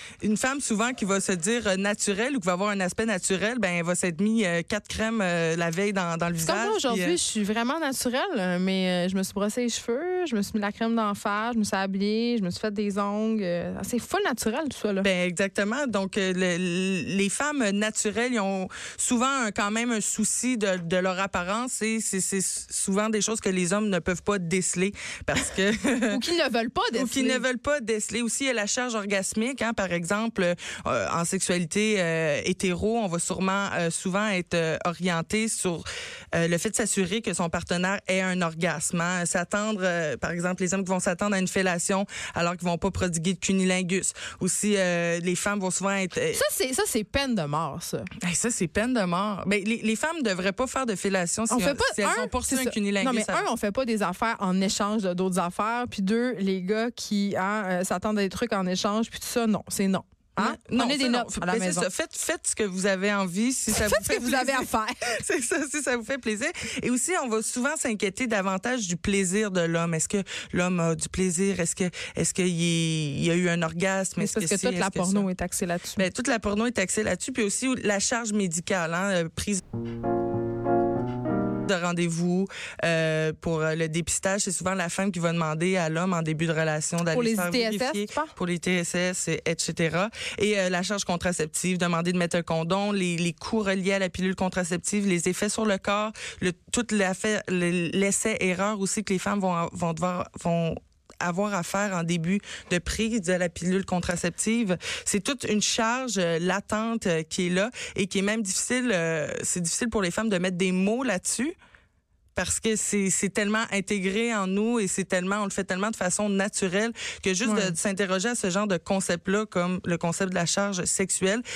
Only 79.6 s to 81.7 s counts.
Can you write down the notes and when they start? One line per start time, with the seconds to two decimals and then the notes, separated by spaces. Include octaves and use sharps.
79.73 A#2
80.03 F3 A#3 C#4 F4
80.34 A#2
80.65 F3 A#3 C#4 F4
80.95 B2
81.25 G3 A#3 D#4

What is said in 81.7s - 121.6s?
de rendez-vous euh, pour euh, le dépistage. C'est souvent la femme qui va demander à l'homme en début de relation d'aller faire ITSS, vérifier. Pour les TSS, et- etc. Et euh, la charge contraceptive, demander de mettre un condom, les, les coûts reliés à la pilule contraceptive, les effets sur le corps, le, tout l'essai-erreur aussi que les femmes vont, vont devoir vont avoir à faire en début de prise de la pilule contraceptive. C'est toute une charge euh, latente euh, qui est là et qui est même difficile, euh, c'est difficile pour les femmes de mettre des mots là-dessus parce que c'est tellement intégré en nous et c'est tellement on le fait tellement de façon naturelle que juste Ouais. de, s'interroger à ce genre de concept là comme le concept de la charge sexuelle